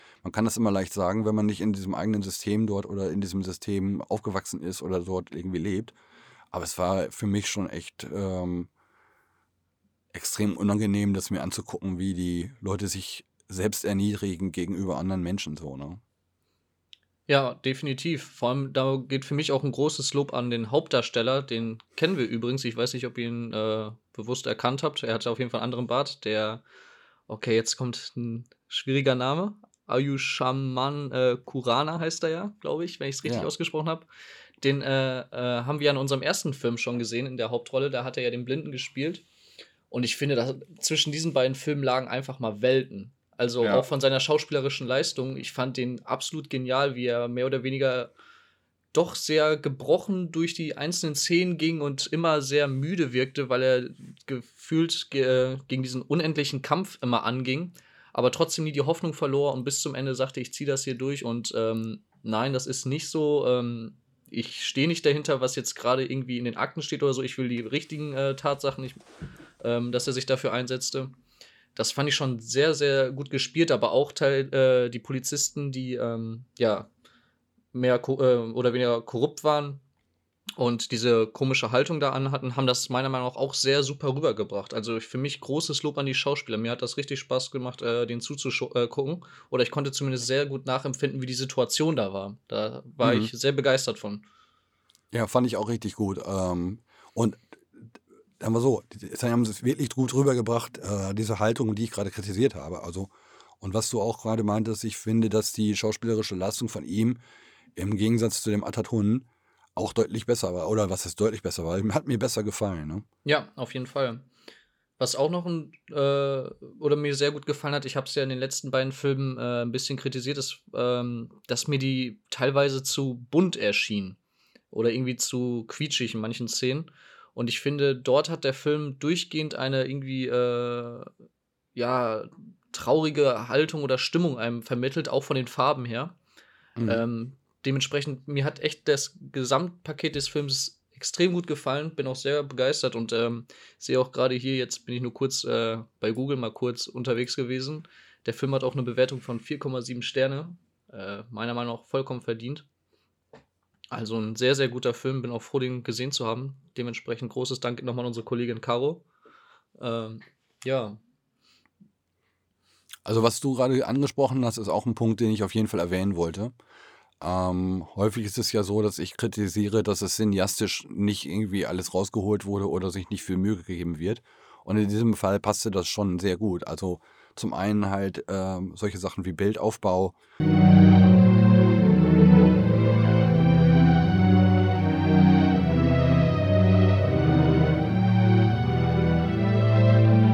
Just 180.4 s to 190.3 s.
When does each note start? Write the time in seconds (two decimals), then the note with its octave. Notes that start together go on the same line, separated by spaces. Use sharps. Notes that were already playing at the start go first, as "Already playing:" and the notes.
Already playing: G2 D#3 F#3 F#5
180.59 G5
180.96 A2 F#3 C5
181.70 E2 D#3 F#3 A4
182.07 B4
182.44 A2 E3 G3 C5
182.82 F#5
183.19 E2 C3 E3 G5
183.56 F#5
183.94 G2 F#3
184.68 F#2 D#3 F#3 G5
185.06 F#5
185.42 E2 C3 E3 E5
185.80 D#5
186.17 G2 F#3
186.54 E5
186.92 E2 C3 D#3 G3 F#5
187.66 A2 F#3 G5
188.03 F#5
188.40 E2 B2 G3 F#5
189.15 A2 G3 E5
189.52 C5
189.90 A2 G3 G4